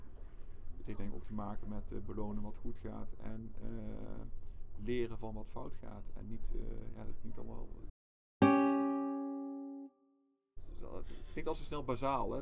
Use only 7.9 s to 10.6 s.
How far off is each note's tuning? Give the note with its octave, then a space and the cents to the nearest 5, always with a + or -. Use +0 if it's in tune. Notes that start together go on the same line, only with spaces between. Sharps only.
C#4 +0 G4 +0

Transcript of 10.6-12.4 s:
het klinkt al zo snel bazaal, hè?